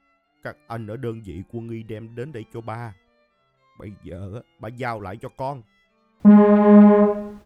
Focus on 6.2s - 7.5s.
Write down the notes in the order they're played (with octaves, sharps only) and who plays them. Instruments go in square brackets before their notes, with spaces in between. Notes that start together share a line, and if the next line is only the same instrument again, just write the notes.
[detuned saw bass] G#3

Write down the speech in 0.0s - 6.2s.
các anh ở đơn vị quân y đem đến đây cho ba. Bây giờ ba giao lại cho con.